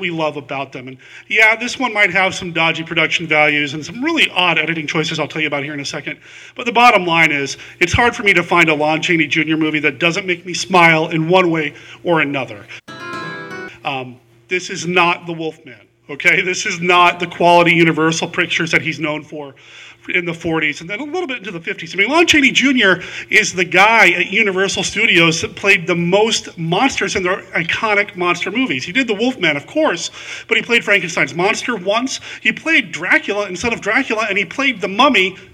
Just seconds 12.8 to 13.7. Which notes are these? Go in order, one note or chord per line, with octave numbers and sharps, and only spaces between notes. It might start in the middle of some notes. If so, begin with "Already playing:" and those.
C3 E4
F4
E4
E3 G3
F#4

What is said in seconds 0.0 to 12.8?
we love about them. And yeah, this one might have some dodgy production values and some really odd editing choices I'll tell you about here in a second. But the bottom line is, it's hard for me to find a Lon Chaney Jr. movie that doesn't make me smile in one way or another.